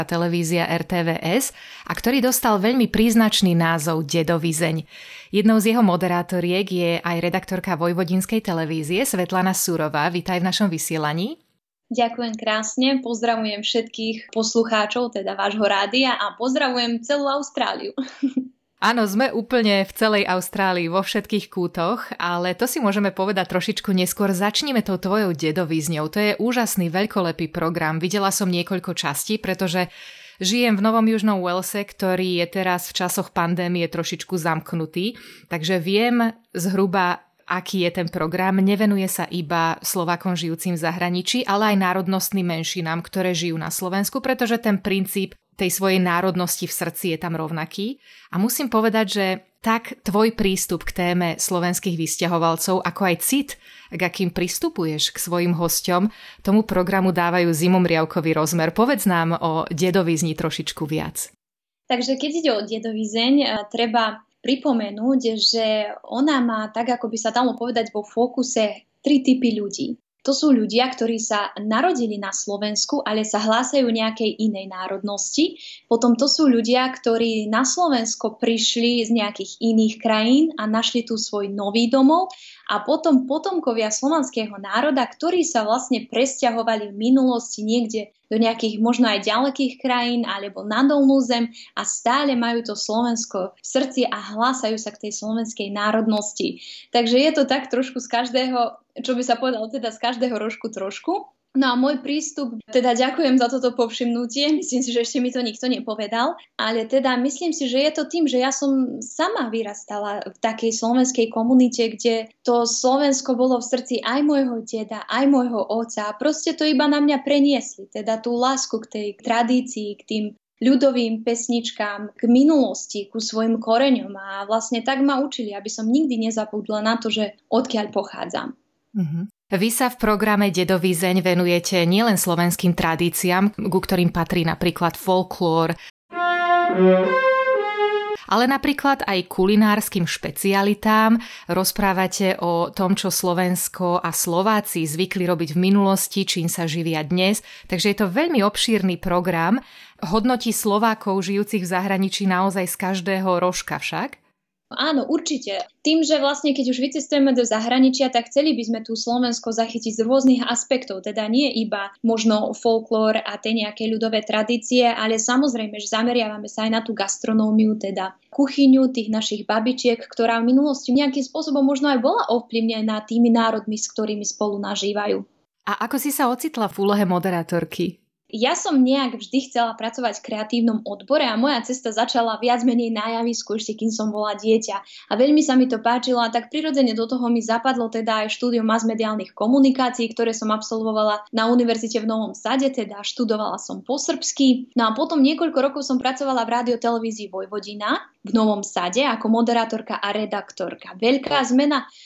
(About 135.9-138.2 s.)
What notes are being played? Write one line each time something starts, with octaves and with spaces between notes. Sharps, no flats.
F4
F#3
C5
G#4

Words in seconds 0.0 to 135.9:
televízia RTVS a ktorý dostal veľmi príznačný názov Dedovizeň. Jednou z jeho moderátoriek je aj redaktorka Vojvodinskej televízie Svetlana Surová. Vítaj v našom vysielaní. Ďakujem krásne, pozdravujem všetkých poslucháčov, teda vášho rádia a pozdravujem celú Austráliu. Áno, sme úplne v celej Austrálii, vo všetkých kútoch, ale to si môžeme povedať trošičku neskôr. Začníme tou tvojou dedovizňou. To je úžasný, veľkolepý program. Videla som niekoľko častí, pretože Žijem v Novom Južnom Walese, ktorý je teraz v časoch pandémie trošičku zamknutý, takže viem zhruba aký je ten program. Nevenuje sa iba Slovákom žijúcim v zahraničí, ale aj národnostným menšinám, ktoré žijú na Slovensku, pretože ten princíp tej svojej národnosti v srdci je tam rovnaký. A musím povedať, že tak tvoj prístup k téme slovenských vysťahovalcov, ako aj cit, k akým pristupuješ k svojim hosťom, tomu programu dávajú zimomriavkový rozmer. Povedz nám o dedovizni trošičku viac. Takže keď ide o dedovizeň, treba pripomenúť, že ona má, tak ako by sa dalo povedať, vo fokuse tri typy ľudí. To sú ľudia, ktorí sa narodili na Slovensku, ale sa hlásajú nejakej inej národnosti. Potom to sú ľudia, ktorí na Slovensko prišli z nejakých iných krajín a našli tu svoj nový domov a potom potomkovia slovanského národa, ktorí sa vlastne presťahovali v minulosti niekde do nejakých možno aj ďalekých krajín alebo na dolnú zem a stále majú to Slovensko v srdci a hlásajú sa k tej slovenskej národnosti. Takže je to tak trošku z každého, čo by sa povedalo teda z každého rožku trošku. No a môj prístup, teda ďakujem za toto povšimnutie, myslím si, že ešte mi to nikto nepovedal, ale teda myslím si, že je to tým, že ja som sama vyrastala v takej slovenskej komunite, kde to Slovensko bolo v srdci aj môjho deda, aj môjho otca a proste to iba na mňa preniesli, teda tú lásku k tej tradícii, k tým ľudovým pesničkám, k minulosti, ku svojim koreňom a vlastne tak ma učili, aby som nikdy nezabudla na to, že odkiaľ pochádzam. Mm-hmm. Vy sa v programe Dedovizeň venujete nielen slovenským tradíciám, ku ktorým patrí napríklad folklór,